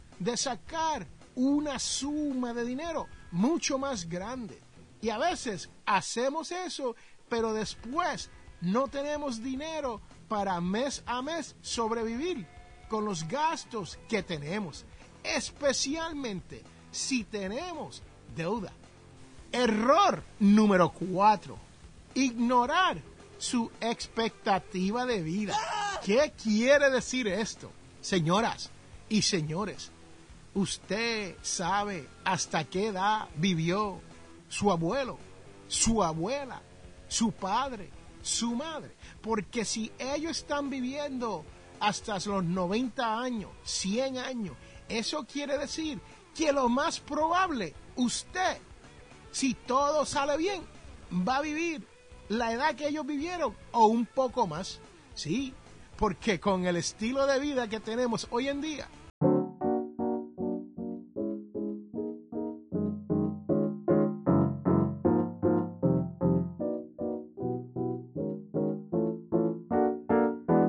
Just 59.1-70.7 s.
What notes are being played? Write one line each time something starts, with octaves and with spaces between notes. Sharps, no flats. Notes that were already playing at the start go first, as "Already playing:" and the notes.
D3 F#3 A3 C4
A#3 D4 F#4
A#3 D4 F#4
F#3 A#3 D4
F#3 A#3 D4
G#3 C#4 E4 G#4
G#3 C#4 E4 G#4
A#3 D#4 G#4
A#3 D#4 G#4
F#2 D#3 G#3
F#2 D#3 G#3
D#3 G#3 C#4 F4
D#3 G#3 C#4 F4
F#2 C#3 E3 G#3
F#2 C#3 E3 G#3
G#2 F3 A#3
G#2 F3 A#3
F2 C3 D#3 G3
F2 C3 D#3 G3
A#3 D#4 F#4 B4 D5
A#3 D#4 F#4 B4 D5
B2 F#3 B3 E4 G4
B2 F#3 B3 E4 G4
D#3 G#3 C#4 F#4 A#4
D#3 G#3 C#4 F#4 A#4
E3 A3 C#4 F4 A4
E3 A3 C#4 F4 A4
A#3 D4 F#4 A4
A#3 D4 F#4 A4
E3 G#3 B3 D4 F#4